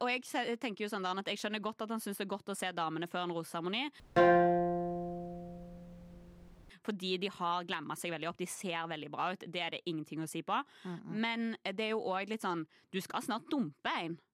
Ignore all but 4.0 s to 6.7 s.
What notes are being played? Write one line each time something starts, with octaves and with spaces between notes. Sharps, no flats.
F3 F4 G5